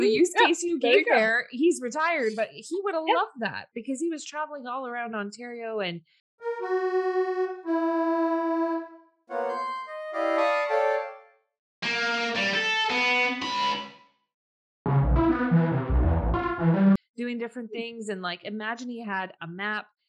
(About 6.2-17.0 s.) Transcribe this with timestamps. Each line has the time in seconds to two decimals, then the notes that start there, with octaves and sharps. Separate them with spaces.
6.40 A#4
6.61 F#4
7.65 E4
9.30 A#3 B3 F4 C#5 F#5
9.49 C6 G6
9.87 D#5
10.13 E4 G4 D5 D#5 F5
10.37 D5 F5 A5 B5 C#6 D#6
10.70 A4 C#5 D5 F5 G5 A5
11.83 A#3
12.36 G3
12.54 A4
12.90 B3
13.42 C#2 B5
14.86 C#3
15.02 A#1
15.16 E4
15.29 B3
15.51 E3
15.71 C3
15.89 B1
16.03 E2
16.20 A1
16.34 F4
16.58 E3
16.74 G3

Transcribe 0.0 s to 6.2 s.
the use case yeah, you gave there, there, he's retired, but he would have yeah. loved that because he was traveling all around Ontario and